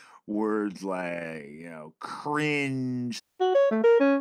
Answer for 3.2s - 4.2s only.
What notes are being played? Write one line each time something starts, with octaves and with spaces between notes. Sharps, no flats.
F#4
C#5
A3
A#4
C#4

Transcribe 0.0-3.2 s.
words like, you know, cringe,